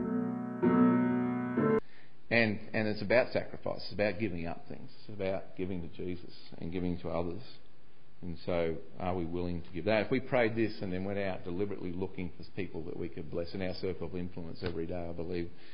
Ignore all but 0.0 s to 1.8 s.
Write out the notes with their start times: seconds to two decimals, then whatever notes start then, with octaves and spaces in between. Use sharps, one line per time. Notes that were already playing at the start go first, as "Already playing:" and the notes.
Already playing: B2 F#3 A3
0.63 B2 F#3 A3
1.57 D3 A3